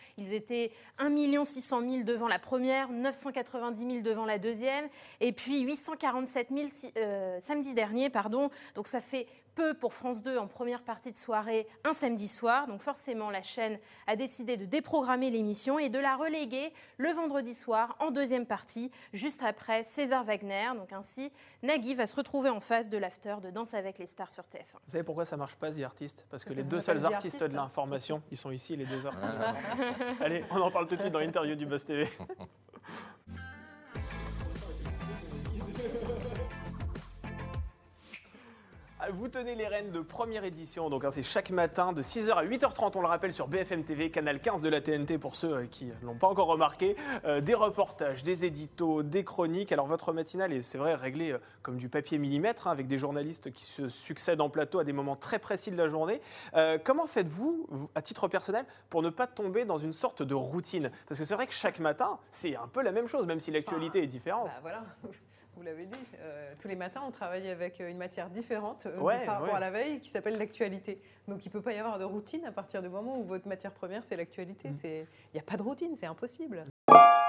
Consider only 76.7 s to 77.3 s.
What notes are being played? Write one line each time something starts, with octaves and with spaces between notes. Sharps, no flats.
F5 G#5 D6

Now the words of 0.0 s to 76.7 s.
Ils étaient 1 600 000 devant la première, 990 000 devant la deuxième, et puis 847 000 si- euh, samedi dernier, pardon. Donc ça fait peu pour France 2 en première partie de soirée un samedi soir. Donc forcément, la chaîne a décidé de déprogrammer l'émission et de la reléguer le vendredi soir en deuxième partie, juste après César Wagner. Donc ainsi, Nagui va se retrouver en face de l'after de Danse avec les stars sur TF1. Vous savez pourquoi ça marche pas, The Artist? Parce que Parce les que deux ça s'appelle seuls The artistes Artist. de l'information, ils sont ici, les deux artistes. Allez, on en parle tout de suite dans l'interview du Buzz TV. Ah, Vous tenez les rênes de première édition, donc hein, c'est chaque matin de 6h à 8h30, on le rappelle sur BFM TV, canal 15 de la TNT pour ceux euh, qui ne l'ont pas encore remarqué. Euh, des reportages, des éditos, des chroniques. Alors votre matinale est, c'est vrai, réglée euh, comme du papier millimètre, hein, avec des journalistes qui se succèdent en plateau à des moments très précis de la journée. Comment faites-vous, vous, à titre personnel, pour ne pas tomber dans une sorte de routine? Parce que c'est vrai que chaque matin, c'est un peu la même chose, même si l'actualité est différente. Bah, voilà, vous l'avez dit. euh, tous les matins, on travaille avec euh, une matière différente euh, Ouais, par rapport ouais. à la veille qui s'appelle l'actualité. Donc il ne peut pas y avoir de routine à partir du moment où votre matière première, c'est l'actualité. Mm. Il n'y a pas de routine, c'est impossible.